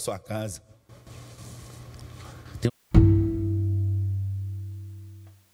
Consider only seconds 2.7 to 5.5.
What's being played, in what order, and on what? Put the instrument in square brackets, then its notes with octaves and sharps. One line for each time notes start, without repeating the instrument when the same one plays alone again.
[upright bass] G2 E4